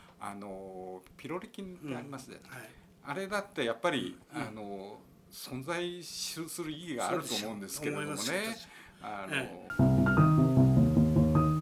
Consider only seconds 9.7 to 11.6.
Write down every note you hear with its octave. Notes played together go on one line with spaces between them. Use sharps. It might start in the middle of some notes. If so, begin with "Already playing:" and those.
Already playing: F6
C2
C2
F6
D#3 D#6
C3
C2
D#2
D#2
D#2
D#3 D#6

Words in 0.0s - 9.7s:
あのピロリ菌ってありますね。うん。はいあれだってやっぱり、うん、あの存在する意義があると思うんですけれどもね。あの、え